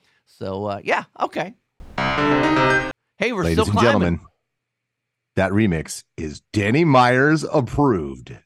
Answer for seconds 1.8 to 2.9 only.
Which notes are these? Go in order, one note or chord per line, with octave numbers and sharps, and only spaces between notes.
C2
D3
C3
D#4
C3
G6